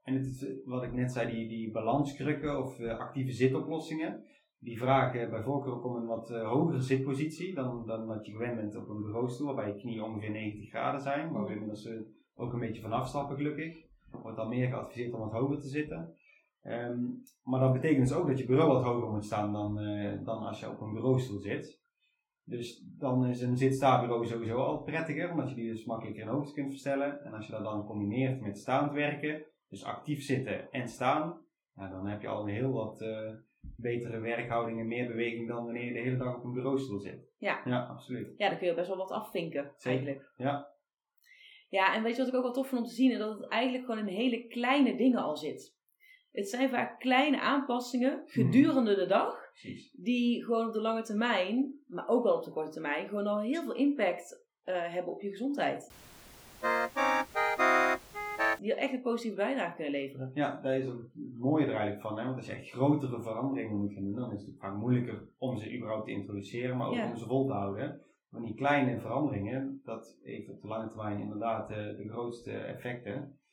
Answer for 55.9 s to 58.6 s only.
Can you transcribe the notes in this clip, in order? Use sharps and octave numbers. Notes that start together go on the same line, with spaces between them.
A#3 F4 C5 D#5
C4 C#4 D#4 C#5 A#5 D6
G#4 A#4 D#5 G5
C4 E4 F#4 D#5 F5 D#6
G#4
E4 A4 C#5 D#5 G5 A5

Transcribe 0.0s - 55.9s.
En het is, eh, wat ik net zei, die, die balanskrukken of uh, actieve zitoplossingen, die vragen bij voorkeur ook om een wat uh, hogere zitpositie dan, dan wat je gewend bent op een bureaustoel, waarbij je knieën ongeveer 90 graden zijn, waar we inmiddels ook een beetje van afstappen gelukkig. Wordt dan meer geadviseerd om wat hoger te zitten. Um, maar dat betekent dus ook dat je bureau wat hoger moet staan dan, dan als je op een bureaustoel zit. Dus dan is een zit-sta-bureau sowieso al prettiger, omdat je die dus makkelijker in hoogte kunt verstellen. En als je dat dan combineert met staand werken, dus actief zitten en staan, ja, dan heb je al heel wat betere werkhouding en meer beweging dan wanneer je de hele dag op een bureaustoel zit. Ja, ja absoluut. Ja, dan kun je best wel wat afvinken, Zeker. eigenlijk. Ja. Ja, en weet je wat ik ook wel tof vind om te zien? Dat het eigenlijk gewoon in hele kleine dingen al zit. Het zijn vaak kleine aanpassingen gedurende de dag, Precies. die gewoon op de lange termijn, maar ook wel op de korte termijn, gewoon al heel veel impact uh, hebben op je gezondheid.